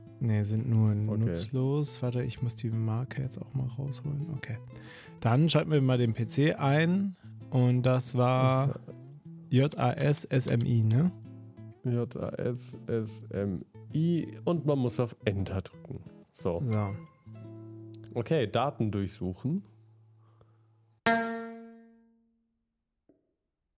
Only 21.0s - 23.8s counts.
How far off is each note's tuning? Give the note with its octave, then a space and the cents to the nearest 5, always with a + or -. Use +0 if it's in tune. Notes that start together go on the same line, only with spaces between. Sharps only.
A#3 -35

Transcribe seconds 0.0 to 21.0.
Nee, sind nur Okay. nutzlos. Warte, ich muss die Marke jetzt auch mal rausholen. Okay. Dann schalten wir mal den PC ein. Und das war JAS SMI, ne? JAS, SMI und man muss auf Enter drücken. So, So. okay, Daten durchsuchen.